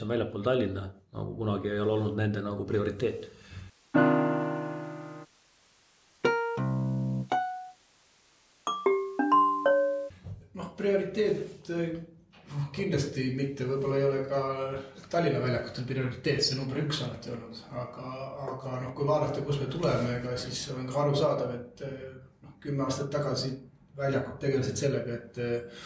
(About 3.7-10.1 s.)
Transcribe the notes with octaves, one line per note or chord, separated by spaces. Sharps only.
C3 D#3 D4 F4 F#6
A#4
C2
F#5
D6
G4
D4
C6
C#5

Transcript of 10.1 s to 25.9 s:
noh, prioriteet kindlasti mitte, võib-olla ei ole ka Tallinna väljakutel prioriteet see number üks alati olnud, aga, aga noh, kui vaadata, kust me tuleme, ega siis on ka arusaadav, et noh, kümme aastat tagasi väljakud tegelesid sellega, et,